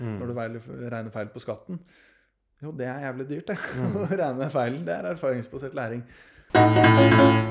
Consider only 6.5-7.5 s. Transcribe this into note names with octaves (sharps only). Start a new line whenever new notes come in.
A2 D#4 F#4
D#4 F#4
A2
C#4 F4
A2
C#4 F4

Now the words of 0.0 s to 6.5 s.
Når du regner feil på skatten? Jo, det er jævlig dyrt, det. Å regne feilen, det er erfaringsbasert læring.